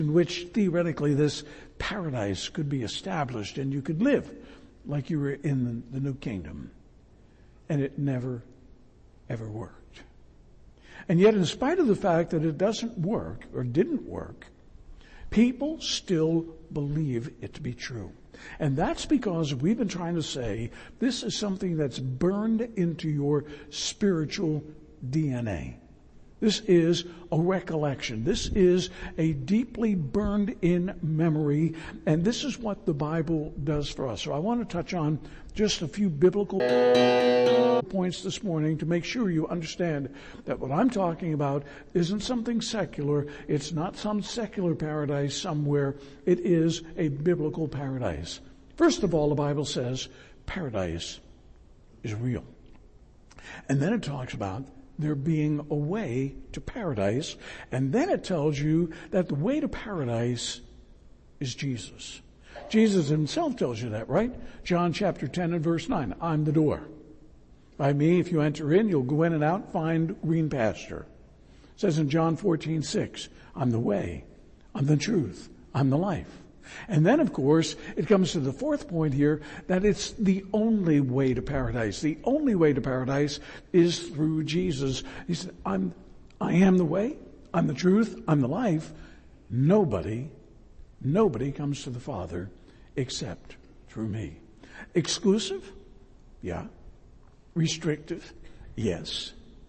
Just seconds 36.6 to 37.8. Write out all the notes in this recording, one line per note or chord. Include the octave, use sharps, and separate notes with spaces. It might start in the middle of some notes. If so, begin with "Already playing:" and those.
Already playing: B2 G#3 G#5
B3
B2 G5
B2
A#3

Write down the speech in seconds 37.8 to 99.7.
points this morning to make sure you understand that what I'm talking about isn't something secular. It's not some secular paradise somewhere. It is a biblical paradise. First of all, the Bible says paradise is real. And then it talks about there being a way to paradise. And then it tells you that the way to paradise is Jesus. Jesus himself tells you that, right? John chapter 10 and verse 9. I'm the door. By me, if you enter in, you'll go in and out, find green pasture. It says in John 14, 6, I'm the way, I'm the truth, I'm the life. And then of course, it comes to the fourth point here, that it's the only way to paradise. The only way to paradise is through Jesus. He said, I'm, I am the way, I'm the truth, I'm the life. Nobody, nobody comes to the Father except through me. Exclusive? Yeah. Restrictive? Yes.